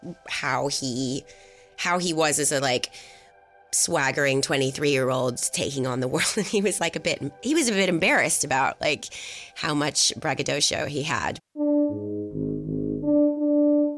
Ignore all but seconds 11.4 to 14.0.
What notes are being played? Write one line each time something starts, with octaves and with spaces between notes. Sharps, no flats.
D4
G#2
G#1
G#1
D4
D4